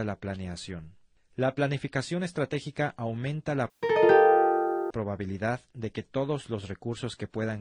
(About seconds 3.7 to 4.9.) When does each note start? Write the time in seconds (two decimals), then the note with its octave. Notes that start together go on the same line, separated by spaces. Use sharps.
3.83 A#4
3.89 A4
3.96 D#5
4.02 F4
4.09 G4